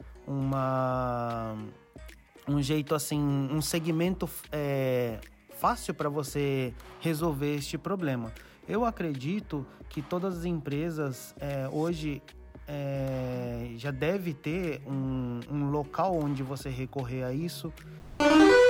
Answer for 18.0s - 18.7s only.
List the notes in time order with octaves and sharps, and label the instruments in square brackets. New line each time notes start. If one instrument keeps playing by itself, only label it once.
[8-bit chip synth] D4
D#4
G4
B4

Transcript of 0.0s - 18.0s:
uma um jeito assim, um segmento é, fácil para você resolver este problema. Eu acredito que todas as empresas é, hoje é, já deve ter um, um, local onde você recorrer a isso,